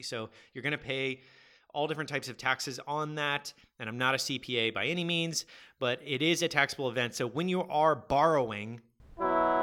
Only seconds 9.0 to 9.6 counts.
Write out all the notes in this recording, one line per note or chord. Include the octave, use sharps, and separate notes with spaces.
B2 F#3 E4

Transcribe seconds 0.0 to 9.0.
So you're going to pay all different types of taxes on that. And I'm not a CPA by any means, but it is a taxable event. So when you are borrowing